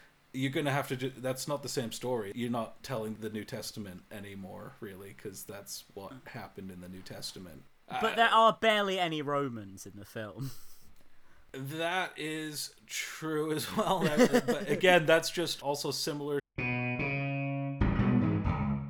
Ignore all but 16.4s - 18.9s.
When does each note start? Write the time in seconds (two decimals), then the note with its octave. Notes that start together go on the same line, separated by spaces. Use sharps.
16.58 B2
16.99 C#3
17.80 D1 A1 A#2 G3
17.99 B2 G3 G#3 B3
18.21 G#2 E3 G3 G#3
18.44 D1 C#2